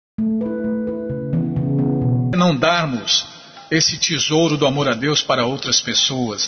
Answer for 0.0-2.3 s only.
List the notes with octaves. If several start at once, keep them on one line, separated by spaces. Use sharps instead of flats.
A3
E4 B4
A3
E4 B4
C#3
E3 B3
C#3
E3 B3
B2